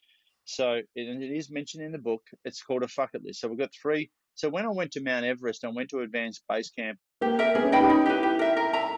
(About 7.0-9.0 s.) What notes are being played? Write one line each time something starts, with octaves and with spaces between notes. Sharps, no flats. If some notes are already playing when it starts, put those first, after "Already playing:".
A#3 G4
A#4 E5
B3 G#4
C#4
D#4 D#5 G5 B5
G4
D#4
E4 G4 B4
G4
A#4 E5
A#4
E5 A#5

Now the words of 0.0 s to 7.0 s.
So, and it is mentioned in the book. It's called a fuck it list. So we've got three. So when I went to Mount Everest, I went to advanced base camp.